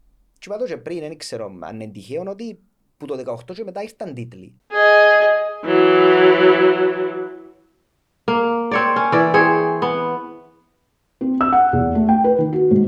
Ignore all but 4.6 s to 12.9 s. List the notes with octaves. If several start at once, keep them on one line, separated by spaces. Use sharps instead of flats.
G#4 D#5
E3 F#3
A#3
C4 C#5 D5
C#4
E3 D5
C4 G#4 C#5
B3
C4
E6
F#5
E2
A3
G5
B4
D#3
F#4
G#2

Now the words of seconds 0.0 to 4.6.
και είπα το και πριν, δεν ξέρω αν είναι τυχαίο ότι που το 18 και μετά ήρθαν τίτλοι.